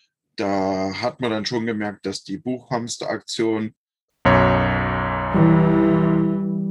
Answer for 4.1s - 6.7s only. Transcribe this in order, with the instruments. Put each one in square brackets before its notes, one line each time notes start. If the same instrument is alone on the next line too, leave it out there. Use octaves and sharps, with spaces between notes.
[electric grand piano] B1 F#2 C#5
[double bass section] E3 [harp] G3